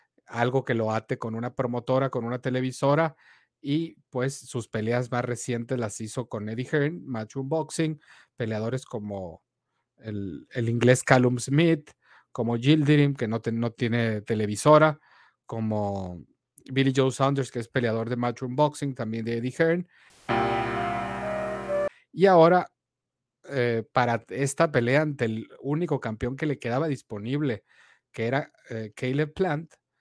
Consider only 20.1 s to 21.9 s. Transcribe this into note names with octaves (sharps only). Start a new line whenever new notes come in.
C2 A#2 G3 G5
F5
D#5
D5